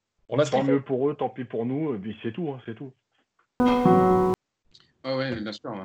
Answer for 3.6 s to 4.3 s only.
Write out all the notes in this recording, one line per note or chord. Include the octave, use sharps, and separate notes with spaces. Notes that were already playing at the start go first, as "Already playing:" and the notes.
Already playing: B3
F#3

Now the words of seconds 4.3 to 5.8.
Ah ouais, bien sûr.